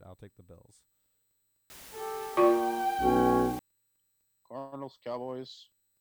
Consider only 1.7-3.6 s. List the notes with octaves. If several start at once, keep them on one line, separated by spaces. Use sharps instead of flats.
G4 A4
A#3 F4 D5 G5 C#6
B1 C#4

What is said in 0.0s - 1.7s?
I'll take the Bills.